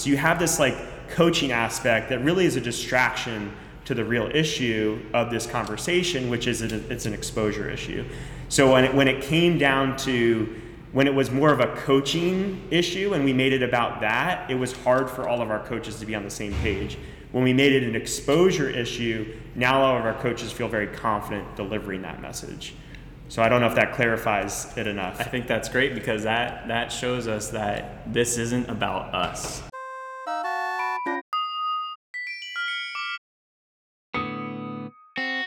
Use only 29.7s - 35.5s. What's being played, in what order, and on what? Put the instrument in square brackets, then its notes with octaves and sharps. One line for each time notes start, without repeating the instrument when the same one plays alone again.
[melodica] C5
[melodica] D#4 E6 [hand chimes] F5
[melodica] F#4 A5
[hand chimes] B5 D7
[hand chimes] C#4 F4 A#6 [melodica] D4
[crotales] D#6
B6
D7
F#7
F6
C#7
D6
[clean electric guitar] A2 D3 B3 [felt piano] D#6 C#7
[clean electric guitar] C4 [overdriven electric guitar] F#4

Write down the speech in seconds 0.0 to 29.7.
So you have this like coaching aspect that really is a distraction to the real issue of this conversation which is it's an exposure issue. So when it, when it came down to when it was more of a coaching issue and we made it about that it was hard for all of our coaches to be on the same page when we made it an exposure issue, now all of our coaches feel very confident delivering that message. So I don't know if that clarifies it enough. I think that's great because that that shows us that this isn't about us.